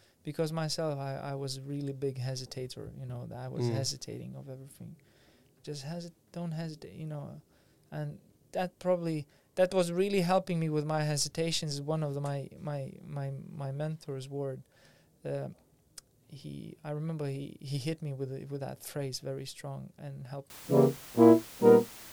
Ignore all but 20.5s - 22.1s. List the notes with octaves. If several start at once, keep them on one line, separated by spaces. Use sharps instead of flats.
C#3 E3 G3 A#3
A#2 A#3 E4
A#2 G3 B3 D#4 A#4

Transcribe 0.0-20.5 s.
Because myself I, I was a really big hesitator, you know, that I was Mm. hesitating of everything. Just hesit don't hesitate, you know. And that probably that was really helping me with my hesitations one of the, my my my my mentor's word uh, he I remember he, he hit me with with that phrase very strong and helped